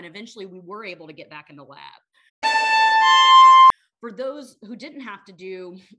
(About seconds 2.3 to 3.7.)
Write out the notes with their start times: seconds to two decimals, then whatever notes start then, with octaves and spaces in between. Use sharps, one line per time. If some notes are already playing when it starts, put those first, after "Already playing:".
2.43 A5
3.02 C6